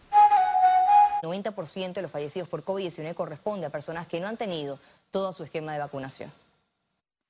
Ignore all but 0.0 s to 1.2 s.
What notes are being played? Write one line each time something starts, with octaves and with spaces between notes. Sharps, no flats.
G#5
G#5
F#5
F#5
G#5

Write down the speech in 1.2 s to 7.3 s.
90% de los fallecidos por COVID-19 corresponde a personas que no han tenido todo su esquema de vacunación.